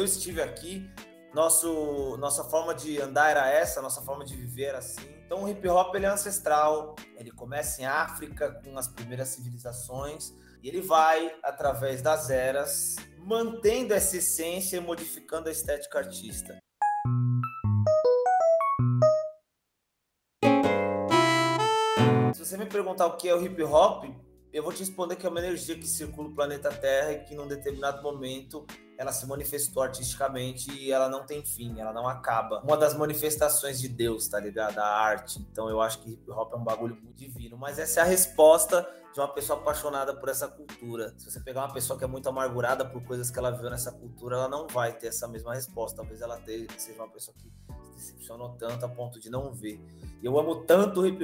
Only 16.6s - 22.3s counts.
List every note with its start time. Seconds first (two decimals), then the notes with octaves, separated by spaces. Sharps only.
16.82 G#5
17.05 B2
17.43 E6
17.64 G#2
17.87 D#5
18.05 B4
18.26 F#5
18.40 E5
18.61 C#6
18.79 B2
19.02 D#5
20.43 C4 C#4 G#4
20.63 G2 G#4 C5
21.11 C3 E4 F4
21.58 A4
21.97 G#2 B2 D3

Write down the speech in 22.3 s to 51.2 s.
Se você me perguntar o que é o hip hop, eu vou te responder que é uma energia que circula o planeta Terra e que num determinado momento ela se manifestou artisticamente e ela não tem fim, ela não acaba. Uma das manifestações de Deus, tá ligado? A arte. Então eu acho que hip hop é um bagulho muito divino, mas essa é a resposta de uma pessoa apaixonada por essa cultura. Se você pegar uma pessoa que é muito amargurada por coisas que ela viveu nessa cultura, ela não vai ter essa mesma resposta. Talvez ela seja uma pessoa que se decepcionou tanto a ponto de não ver. E eu amo tanto o hip